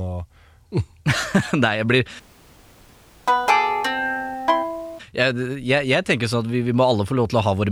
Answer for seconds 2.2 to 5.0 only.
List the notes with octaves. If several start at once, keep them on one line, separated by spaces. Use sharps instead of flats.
B3 B4
B2 G#4 A4 D6
C4
E4 C6